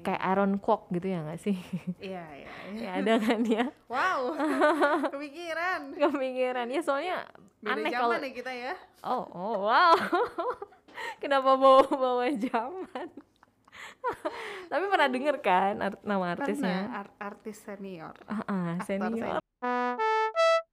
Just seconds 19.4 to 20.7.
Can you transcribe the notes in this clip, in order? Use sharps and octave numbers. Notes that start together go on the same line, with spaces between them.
B3
A4
E5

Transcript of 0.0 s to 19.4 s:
Kayak Aaron Kwok gitu ya nggak sih? Iya iya. iya. ya ada kan ya. Wow. Kepikiran. Kepikiran ya soalnya Beda aneh kalau nih kita ya. Oh, oh wow. Kenapa bawa-bawa zaman? Tapi pernah denger kan art- nama Pernah artisnya? ar- artis senior. Ah, Aktor senior.